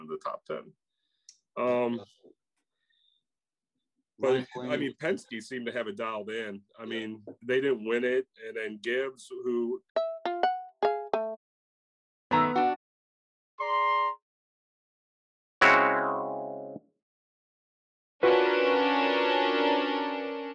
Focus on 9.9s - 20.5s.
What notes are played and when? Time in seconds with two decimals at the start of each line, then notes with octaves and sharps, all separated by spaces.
9.96 E5
10.25 F4
10.43 F#5
10.83 G#4 F5
11.13 A3
12.31 F#2 D#3 A3 B3 A#5
12.56 D4 F#4
13.60 G#4 D5 A#5 C6
15.61 C#3 G#3 C4 E4 F#4 C#5
18.23 C#4 D4 F4 F#4 A#4 B4